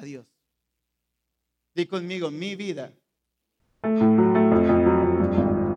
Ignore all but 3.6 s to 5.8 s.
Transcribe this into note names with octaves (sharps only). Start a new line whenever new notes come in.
A3
A2
F#3
A3
F2
F2
F#3
F2
G2
G#1